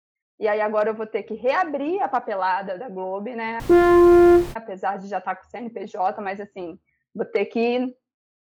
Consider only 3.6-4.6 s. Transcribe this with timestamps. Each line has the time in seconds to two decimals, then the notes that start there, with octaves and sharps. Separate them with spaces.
3.69 F4